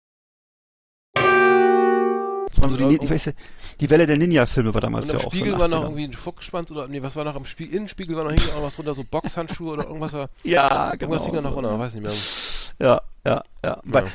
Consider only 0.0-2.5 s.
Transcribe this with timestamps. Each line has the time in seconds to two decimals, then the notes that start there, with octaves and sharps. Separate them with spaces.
1.16 A#3 F#4 G4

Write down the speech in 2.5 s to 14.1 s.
Das waren so die, Ni- ich weiß, die Welle der Ninja-Filme war damals Und am ja auch Spiegel so war noch 80ern. irgendwie ein Fuchsschwanz oder nee, was war noch am Spiegel? Innenspiegel war noch hing noch was runter, so Boxhandschuhe oder irgendwas. da- Ja, genau. Irgendwas hing da noch so. runter, weiß nicht mehr. Ja, ja, ja. Bei, Ja.